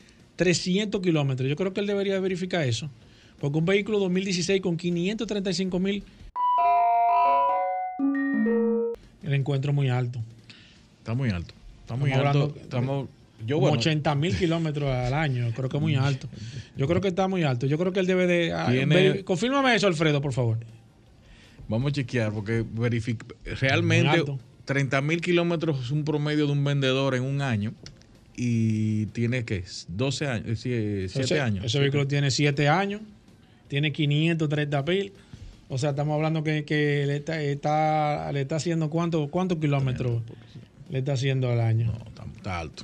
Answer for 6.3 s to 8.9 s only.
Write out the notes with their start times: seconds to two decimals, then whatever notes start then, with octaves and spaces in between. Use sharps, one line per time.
6.36 B5
6.58 F5
6.77 A#5
6.94 F5
7.09 B5
7.25 C#5
7.49 F#5
7.99 C#4
8.15 A#6
8.34 A3
8.46 A#4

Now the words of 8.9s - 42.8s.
el encuentro muy alto. Está muy alto. Está muy alto. estamos, yo, como 80 mil kilómetros al año. Creo que es muy alto. Yo creo que está muy alto. Yo creo que él debe de. Ah, confírmame eso, Alfredo, por favor. Vamos a chequear, porque realmente 30 mil kilómetros es un promedio de un vendedor en un año. Y tiene, ¿qué? 12 años, 7 años. Ese vehículo tiene 7 años. Tiene 530 mil. O sea, estamos hablando que, que le, está, le está haciendo cuánto, cuántos kilómetros le está haciendo al año. No, está, alto.